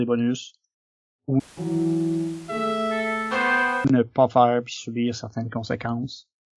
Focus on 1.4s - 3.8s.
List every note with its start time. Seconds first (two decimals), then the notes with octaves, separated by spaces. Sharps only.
1.57 E3 F#3
2.49 A3 G#4 E5
2.91 A4
3.31 B3 C5 G5 C#6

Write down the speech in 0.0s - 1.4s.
bonus ou